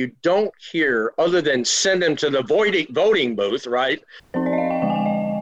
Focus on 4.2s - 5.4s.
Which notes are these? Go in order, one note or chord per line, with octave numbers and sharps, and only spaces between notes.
F3 C4 D#4 C5
D5
D#5
F5
G5
D3 F3 G#3 G5
G#5
G5
D#5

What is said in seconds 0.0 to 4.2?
you don't hear other than send them to the voting voting booth, right,